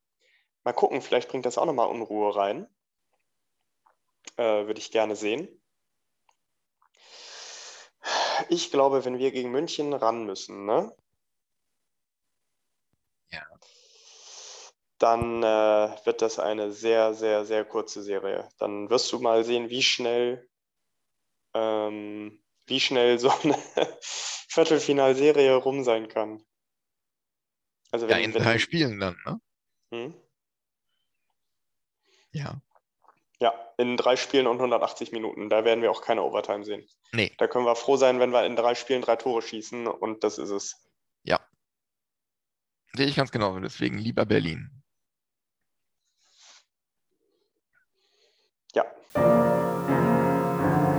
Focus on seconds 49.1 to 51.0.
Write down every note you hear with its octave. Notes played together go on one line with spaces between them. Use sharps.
F#2 C#3 F3 A#3 D5 D6
F#2 C#3 F3 A#3
G#1 F#2 D3 F3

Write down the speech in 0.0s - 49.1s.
Mal gucken, vielleicht bringt das auch nochmal Unruhe rein. Äh, würde ich gerne sehen. Ich glaube, wenn wir gegen München ran müssen, ne? Ja. Dann äh, wird das eine sehr, sehr, sehr kurze Serie. Dann wirst du mal sehen, wie schnell, ähm, wie schnell so eine Viertelfinalserie rum sein kann. Also ja, wenn, in wenn, drei Spielen dann, ne? Hm? Ja. Ja, in drei Spielen und 180 Minuten. Da werden wir auch keine Overtime sehen. Nee. Da können wir froh sein, wenn wir in drei Spielen drei Tore schießen und das ist es. Sehe ich ganz genauso. Deswegen lieber Berlin. Ja,